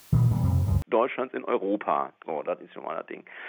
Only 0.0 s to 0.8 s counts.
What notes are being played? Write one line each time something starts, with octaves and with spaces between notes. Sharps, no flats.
G2 A#2 D#3
A#2 G3 B3
F2 C3
C#2 F#2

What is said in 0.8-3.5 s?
Deutschlands in Europa. So, das ist schon mal das Ding.